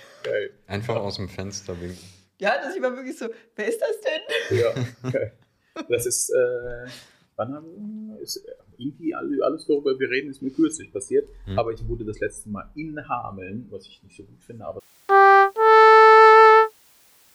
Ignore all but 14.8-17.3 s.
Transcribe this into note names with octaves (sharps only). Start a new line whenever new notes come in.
G4
A4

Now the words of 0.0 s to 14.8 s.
Geil. Einfach aus dem Fenster winken. Ja, dass ich war wirklich so, wer ist das denn? Ja, geil. Das ist, äh, wann haben ist äh, irgendwie alle, alles, worüber wir reden, ist mir kürzlich passiert. Aber ich wurde das letzte Mal in Hameln, was ich nicht so gut finde, aber